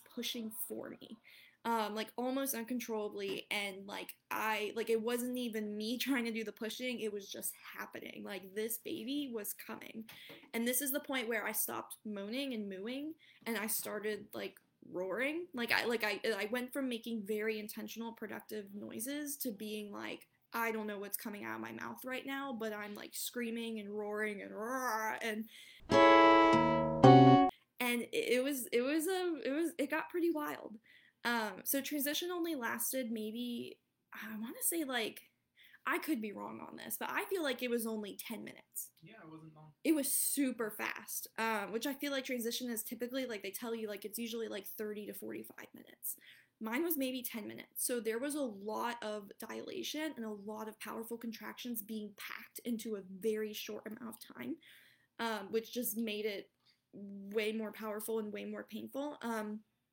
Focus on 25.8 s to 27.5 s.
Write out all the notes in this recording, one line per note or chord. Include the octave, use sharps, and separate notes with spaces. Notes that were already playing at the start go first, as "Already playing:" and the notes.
E4 G#4 A4 C#5
D#2
C3 C#4 F#4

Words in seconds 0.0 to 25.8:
pushing for me um, like almost uncontrollably and like i like it wasn't even me trying to do the pushing it was just happening. Like this baby was coming. And this is the point where i stopped moaning and mooing and i started like roaring. Like i like i i went from making very intentional productive noises to being like i don't know what's coming out of my mouth right now but i'm like screaming and roaring and roar and